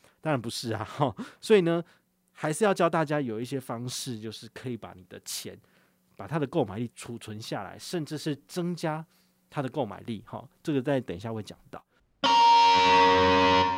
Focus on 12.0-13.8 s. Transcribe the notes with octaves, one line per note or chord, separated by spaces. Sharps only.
C#4 A#4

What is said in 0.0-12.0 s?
当然不是啊。哈所以呢，还是要教大家有一些方式，就是可以把你的钱。把它的购买力储存下来，甚至是增加它的购买力，哈，这个再等一下会讲到。